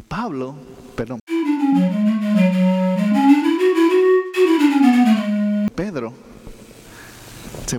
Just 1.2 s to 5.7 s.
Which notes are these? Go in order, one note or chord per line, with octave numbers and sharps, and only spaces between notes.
E4
D4
C#4
F#3
G#3
A3
G#3
F#3
F#3
G#3
C#4
D4
E4
F#4
E4
F#4
F#4
E4
D4
C#4
B3
B3
A3
G#3